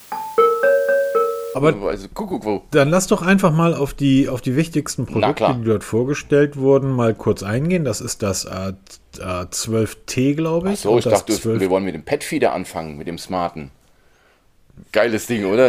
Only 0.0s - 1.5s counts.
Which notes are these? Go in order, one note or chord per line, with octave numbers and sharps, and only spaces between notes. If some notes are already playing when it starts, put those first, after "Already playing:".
A5
A#4
C#5
C#5
A#4